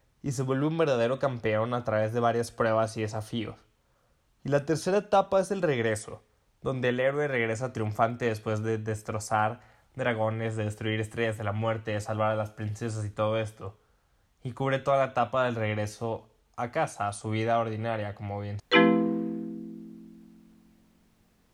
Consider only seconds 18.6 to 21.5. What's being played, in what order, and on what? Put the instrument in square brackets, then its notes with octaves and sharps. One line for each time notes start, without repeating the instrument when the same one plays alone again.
[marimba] F3 A3 C4 E4 G4 B4